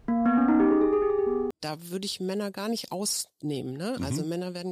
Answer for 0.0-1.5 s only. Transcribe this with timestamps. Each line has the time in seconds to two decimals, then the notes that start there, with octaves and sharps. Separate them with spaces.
0.08 A#3
0.26 B3
0.37 C#4
0.48 D#4
0.60 G4
0.71 G#4
0.81 G#4
0.93 G#4
1.02 G4
1.10 G#4
1.19 G4
1.26 B3